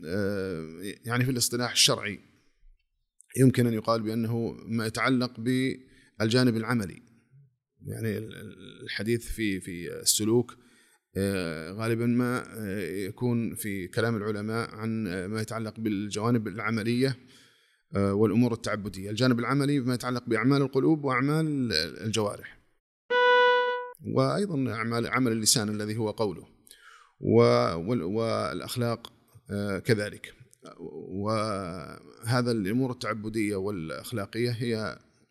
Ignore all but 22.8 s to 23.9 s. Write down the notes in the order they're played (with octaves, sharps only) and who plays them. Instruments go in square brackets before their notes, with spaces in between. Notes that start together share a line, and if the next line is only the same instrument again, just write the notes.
[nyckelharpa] B4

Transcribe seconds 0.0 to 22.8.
يعني في الاصطلاح الشرعي يمكن أن يقال بأنه ما يتعلق بالجانب العملي يعني الحديث في في السلوك آه، غالبا ما آه، يكون في كلام العلماء عن آه، ما يتعلق بالجوانب العملية والأمور التعبدية، الجانب العملي ما يتعلق بأعمال القلوب وأعمال الجوارح